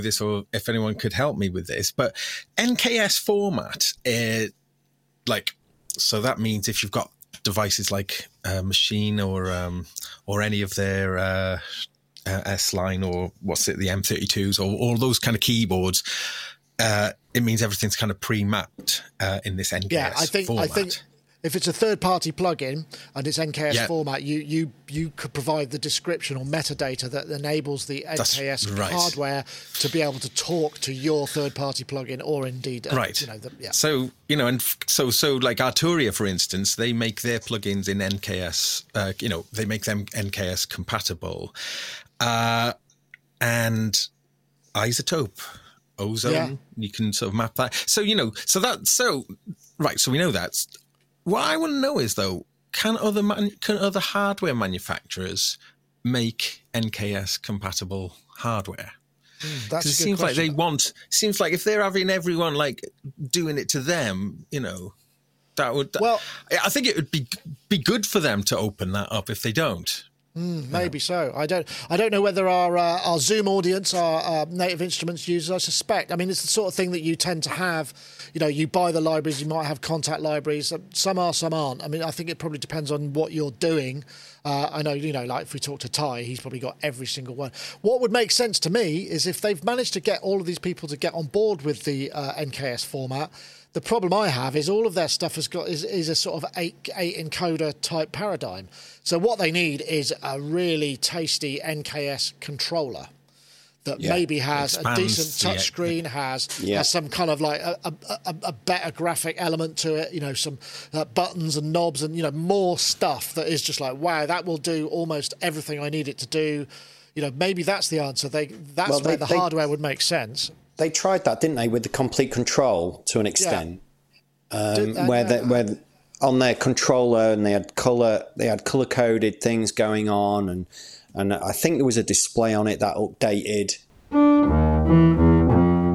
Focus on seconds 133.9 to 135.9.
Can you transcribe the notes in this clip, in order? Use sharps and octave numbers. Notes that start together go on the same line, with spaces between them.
D4
D#2
E3
E2
F2